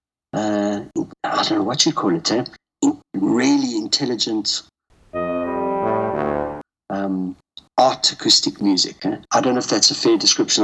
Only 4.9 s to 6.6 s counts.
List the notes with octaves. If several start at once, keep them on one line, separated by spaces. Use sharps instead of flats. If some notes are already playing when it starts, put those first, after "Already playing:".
F2 D#5
G3
A2
D2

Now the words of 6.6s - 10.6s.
um, art acoustic music. I don't know if that's a fair description.